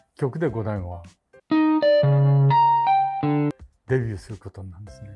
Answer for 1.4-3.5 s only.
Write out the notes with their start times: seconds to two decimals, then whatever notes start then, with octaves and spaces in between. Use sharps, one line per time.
1.51 D#4
1.82 D5
2.03 C#3
2.50 A#5
2.87 G5
3.23 D3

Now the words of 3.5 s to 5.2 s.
デビューすることになるんですね。